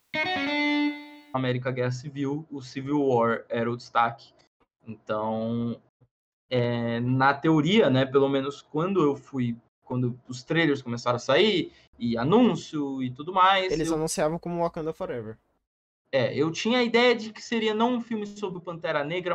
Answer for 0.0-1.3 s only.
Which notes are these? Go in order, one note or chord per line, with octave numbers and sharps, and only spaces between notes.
D#4
F#4
C#4
D4